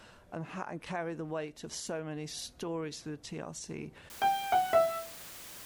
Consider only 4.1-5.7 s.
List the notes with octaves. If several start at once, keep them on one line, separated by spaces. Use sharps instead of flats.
G5
F#5
E5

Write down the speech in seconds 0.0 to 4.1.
and, ha- and carry the weight of so many stories through the TRC.